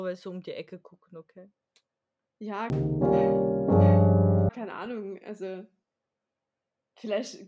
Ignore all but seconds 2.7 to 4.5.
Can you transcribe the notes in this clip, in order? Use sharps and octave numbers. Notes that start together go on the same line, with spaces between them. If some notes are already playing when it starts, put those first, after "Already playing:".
Already playing: C#2 C3 D#3 A#3
C3 G3 A#3 C#4 F4
G2 F3 G#3 C#4 G4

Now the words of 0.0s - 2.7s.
weißt du, um die Ecke gucken, okay? Ja,